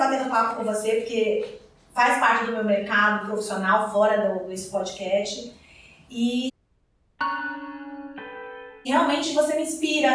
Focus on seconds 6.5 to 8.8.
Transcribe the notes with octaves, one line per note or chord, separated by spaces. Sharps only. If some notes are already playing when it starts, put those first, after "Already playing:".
C#4 D4 A#5 C#6 F#6
A4 B4 G5